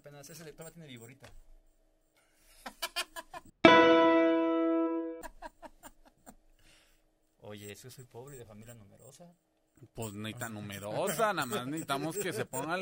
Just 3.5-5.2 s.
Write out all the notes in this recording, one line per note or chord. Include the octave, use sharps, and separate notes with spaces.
E4 B4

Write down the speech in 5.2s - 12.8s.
Oye, que soy pobre y de familia numerosa. Pues ni tan numerosa, nada más necesitamos que se pongan